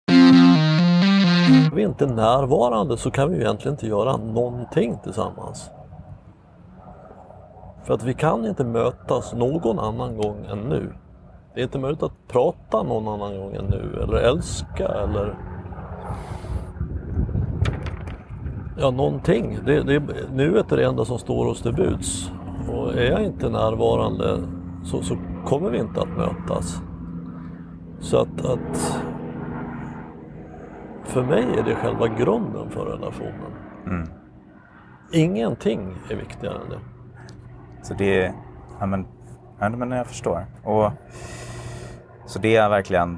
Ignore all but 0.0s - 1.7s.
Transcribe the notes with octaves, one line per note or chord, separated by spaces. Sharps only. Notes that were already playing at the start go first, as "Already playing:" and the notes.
F3 C4
F3
D#3
F3
G3
F3
D#3 C4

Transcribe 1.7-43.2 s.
vi inte närvarande så kan vi egentligen inte göra någonting tillsammans. För att vi kan inte mötas någon annan gång än nu. Det är inte möjligt att prata någon annan gång än nu eller älska eller ja, någonting. Det, det, nuet är det enda som står oss till buds. Och är jag inte närvarande så, så kommer vi inte att mötas. Så att, att för mig är det själva grunden för relationen. Mm. Ingenting är viktigare än det. Så det är, ja men, ja, men jag förstår. Och, så det är verkligen